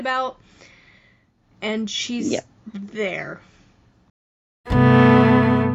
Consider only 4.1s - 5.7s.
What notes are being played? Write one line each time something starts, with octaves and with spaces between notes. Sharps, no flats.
G2 C3 A3 B3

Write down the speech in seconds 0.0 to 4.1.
about, and she's Yep. there.